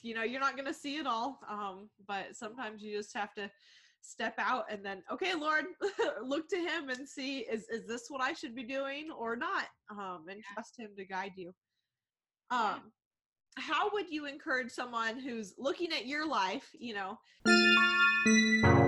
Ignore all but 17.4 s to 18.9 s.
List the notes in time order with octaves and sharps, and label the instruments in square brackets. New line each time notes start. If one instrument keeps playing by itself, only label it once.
[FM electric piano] A3 F4 [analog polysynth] F6 A6 D#7
[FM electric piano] C#6
[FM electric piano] A3 [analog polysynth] B6
[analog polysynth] F#2 A#2 C#3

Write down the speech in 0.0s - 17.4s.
You know, you're not going to see it all, um, but sometimes you just have to step out and then, okay, Lord, look to Him and see is is this what I should be doing or not, um, and trust Him to guide you. Um, how would you encourage someone who's looking at your life, you know,